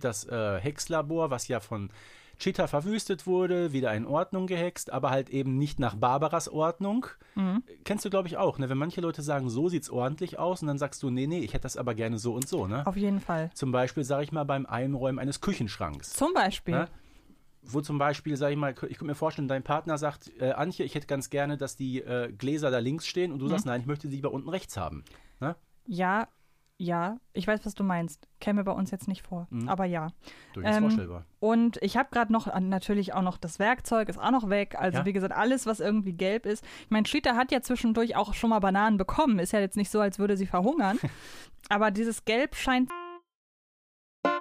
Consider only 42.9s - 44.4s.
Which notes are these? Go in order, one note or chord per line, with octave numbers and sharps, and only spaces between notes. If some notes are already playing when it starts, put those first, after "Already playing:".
Already playing: F4
D4 F4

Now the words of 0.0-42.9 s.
das äh, Hexlabor, was ja von Cheetah verwüstet wurde, wieder in Ordnung gehext, aber halt eben nicht nach Barbaras Ordnung. Kennst du, glaube ich, auch, ne? Wenn manche Leute sagen, so sieht's ordentlich aus, und dann sagst du, nee, nee, ich hätte das aber gerne so und so, ne? Auf jeden Fall. Zum Beispiel, sage ich mal, beim Einräumen eines Küchenschranks. Zum Beispiel. Ne? Wo zum Beispiel, sag ich mal, ich könnte mir vorstellen, dein Partner sagt, äh, Antje, ich hätte ganz gerne, dass die äh, Gläser da links stehen und du sagst, nein, ich möchte sie lieber unten rechts haben. Ne? Ja, ja, ich weiß, was du meinst. Käme bei uns jetzt nicht vor. Aber ja. Mhm. Durchaus Ähm, vorstellbar. Und ich habe gerade noch natürlich auch noch das Werkzeug, ist auch noch weg. Also Ja. wie gesagt, alles, was irgendwie gelb ist. Ich meine, Cheetah hat ja zwischendurch auch schon mal Bananen bekommen. Ist ja jetzt nicht so, als würde sie verhungern. Aber dieses Gelb scheint